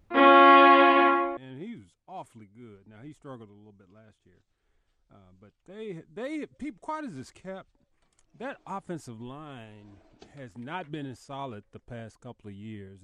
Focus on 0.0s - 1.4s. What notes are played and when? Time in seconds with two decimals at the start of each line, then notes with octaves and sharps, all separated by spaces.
0.14 C#4 F4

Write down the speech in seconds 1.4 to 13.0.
and he was awfully good. Now he struggled a little bit last year, uh, but they, they, quite as is kept, that offensive line has not been as solid the past couple of years